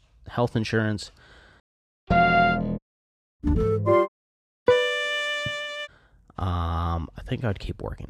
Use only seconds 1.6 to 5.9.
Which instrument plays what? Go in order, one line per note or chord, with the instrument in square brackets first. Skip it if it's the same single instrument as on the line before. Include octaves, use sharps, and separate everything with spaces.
[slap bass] E1 F3 G#3 [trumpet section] F#4 F5
[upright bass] G1 D#2 [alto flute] D4
[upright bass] G#2 E3 [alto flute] A4
[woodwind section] G3 D5 C6 [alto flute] F4
[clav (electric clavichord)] B4 [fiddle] D5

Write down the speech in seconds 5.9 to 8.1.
um, I think I'd keep working.